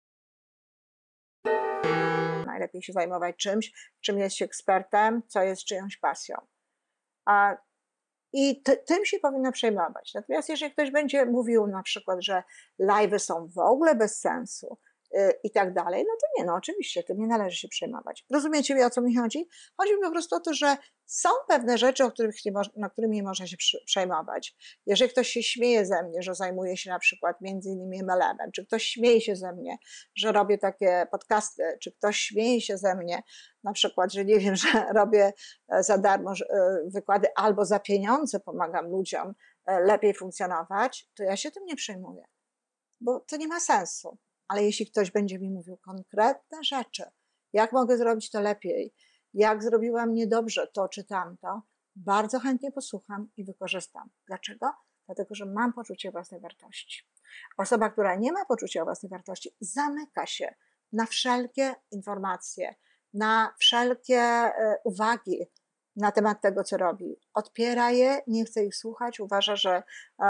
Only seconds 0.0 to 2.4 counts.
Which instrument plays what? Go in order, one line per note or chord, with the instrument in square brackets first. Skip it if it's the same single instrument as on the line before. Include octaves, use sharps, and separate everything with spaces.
[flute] G4 [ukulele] A4 B4 D#5
[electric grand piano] E3 [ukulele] F#4 A#4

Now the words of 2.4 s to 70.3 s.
Najlepiej się zajmować czymś, czym jest się ekspertem, co jest czyjąś pasją. A, I tym się powinno przejmować. Natomiast jeżeli ktoś będzie mówił na przykład, że live'y są w ogóle bez sensu, i tak dalej, no to nie, no oczywiście, tym nie należy się przejmować. Rozumiecie, o co mi chodzi? Chodzi mi po prostu o to, że są pewne rzeczy, o których nie na którymi nie można się przejmować. Jeżeli ktoś się śmieje ze mnie, że zajmuję się na przykład między innymi MLM-em, czy ktoś śmieje się ze mnie, że robię takie podcasty, czy ktoś śmieje się ze mnie, na przykład, że nie wiem, że robię e, za darmo e, wykłady albo za pieniądze pomagam ludziom e, lepiej funkcjonować, to ja się tym nie przejmuję, bo to nie ma sensu ale jeśli ktoś będzie mi mówił konkretne rzeczy, jak mogę zrobić to lepiej, jak zrobiłam niedobrze to czy tamto, bardzo chętnie posłucham i wykorzystam. Dlaczego? Dlatego, że mam poczucie własnej wartości. Osoba, która nie ma poczucia własnej wartości, zamyka się na wszelkie informacje, na wszelkie e, uwagi, na temat tego, co robi. Odpiera je, nie chce ich słuchać, uważa, że e,